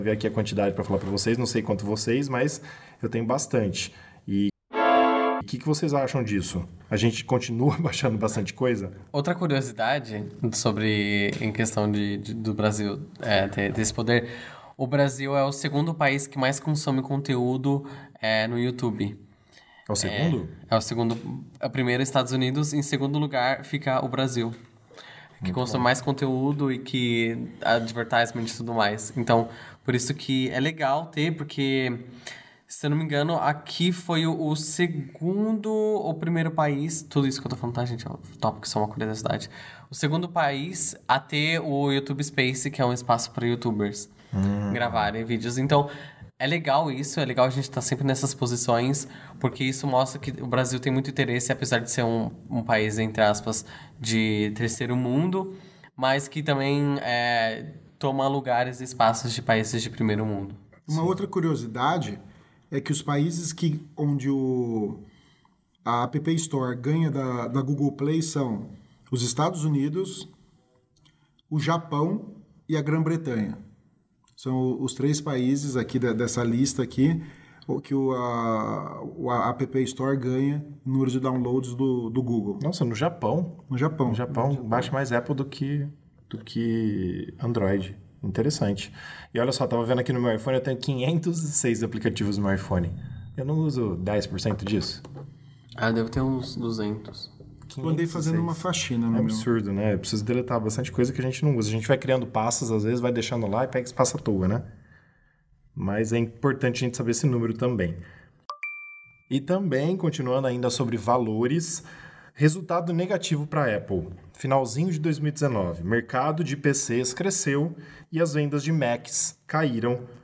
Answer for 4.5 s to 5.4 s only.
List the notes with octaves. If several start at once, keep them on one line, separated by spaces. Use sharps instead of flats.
C4 E4 A4 C#5 D5 F5